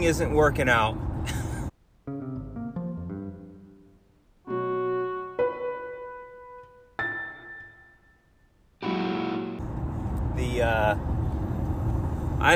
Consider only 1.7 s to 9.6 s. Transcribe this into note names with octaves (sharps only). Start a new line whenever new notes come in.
C#3
C3
G#1
A#3
F3
F2
G2
B2 F#3 F#4
B4
A6
A#2 F#3 G#3 E4 F#4 G4 B5